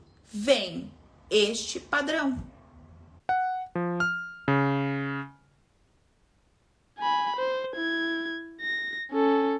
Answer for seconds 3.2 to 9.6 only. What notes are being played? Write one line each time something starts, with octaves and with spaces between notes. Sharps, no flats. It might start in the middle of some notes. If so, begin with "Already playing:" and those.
F#5
F3
F6
C#3
G#5 B5
C5
E4 G#6
A#6
C#4 A4